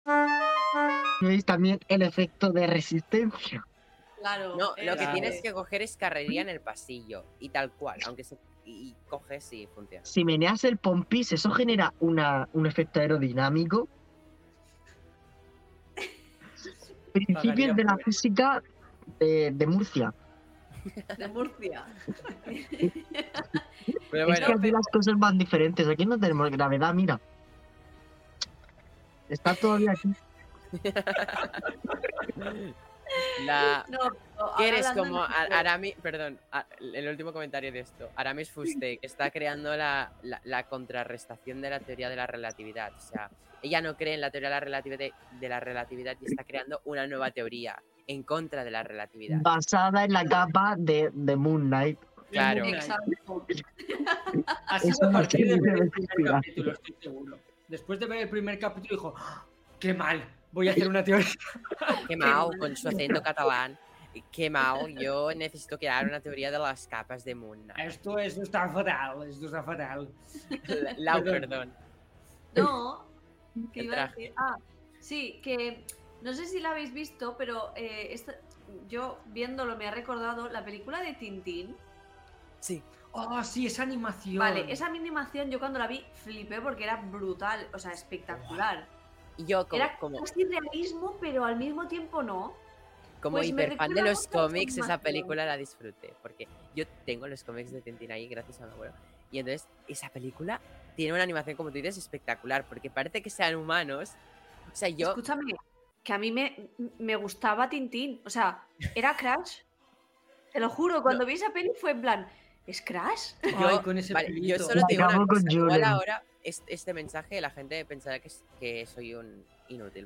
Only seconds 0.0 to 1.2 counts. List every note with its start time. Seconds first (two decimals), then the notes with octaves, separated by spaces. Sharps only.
0.08 D4
0.26 A5
0.40 D#5
0.56 C6
0.74 D4
0.88 C#5
1.04 D#6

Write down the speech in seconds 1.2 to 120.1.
veis también el efecto de resistencia. Claro. No, lo que Claro. tienes que coger es carrería en el pasillo y tal cual, aunque se y y coges y funciona. Si meneas el pompis, eso genera una, un efecto aerodinámico. Principios de la física de, de Murcia. De Murcia. Pero es que aquí las cosas van diferentes. Aquí no tenemos gravedad, mira. Está todavía aquí. la No, que eres como en A- serio. Aramis, perdón, el último comentario de esto. Aramis Fuste, que está creando la, la, la contrarrestación de la teoría de la relatividad. O sea, ella no cree en la teoría de la relatividad, de la relatividad y está creando una nueva teoría en contra de la relatividad. Basada en la capa de, de Moon Knight. Claro. Exacto. A partir de ver el primer capítulo, estoy seguro. Después de ver el primer capítulo dijo, "Ah, qué mal, voy a hacer una teoría. Qué mal, con su acento catalán. Qué mal, yo necesito crear una teoría de las capas de Moon Knight. Esto, esto está fatal, esto está fatal. Lau, Perdón. perdón. No, que iba a decir. Ah, sí, que no sé si la habéis visto, pero eh, esta- yo viéndolo me ha recordado la película de Tintín. Sí. Oh, sí, esa animación. Vale, esa animación yo cuando la vi flipé porque era brutal, o sea, espectacular. Y yo como, era como, casi realismo, pero al mismo tiempo no. Como pues hiperfan de los cómics, esa película la disfruté. Porque yo tengo los cómics de Tintín ahí gracias a mi abuelo. Y entonces esa película tiene una animación, como tú dices, espectacular. Porque parece que sean humanos. O sea, yo... Escúchame, que a mí me, me gustaba Tintín, o sea, era Crash. Te lo juro, cuando vi esa peli fue en plan, ¿es Crash? Ay, yo- con ese Vale, yo solo te digo una cosa. Igual ahora es- este mensaje la gente pensará que, es- que soy un inútil,